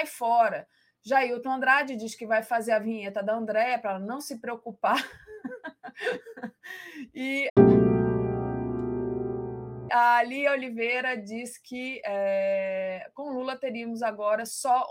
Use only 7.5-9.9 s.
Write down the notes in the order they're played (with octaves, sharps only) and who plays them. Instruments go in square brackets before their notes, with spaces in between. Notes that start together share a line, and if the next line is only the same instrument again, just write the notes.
[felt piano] C#2 B2 F#3 A3 G4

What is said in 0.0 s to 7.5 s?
fora. Jailton Andrade diz que vai fazer a vinheta da Andréia para não se preocupar. e